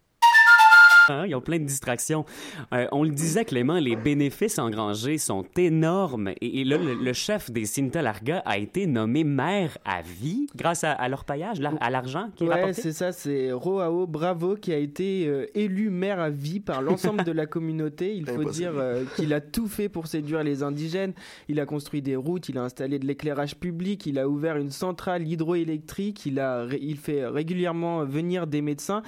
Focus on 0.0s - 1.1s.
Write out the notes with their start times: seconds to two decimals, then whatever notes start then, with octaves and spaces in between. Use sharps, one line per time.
0.22 A#5
0.34 A6
0.46 F6
0.59 A5
0.71 F6
0.90 F6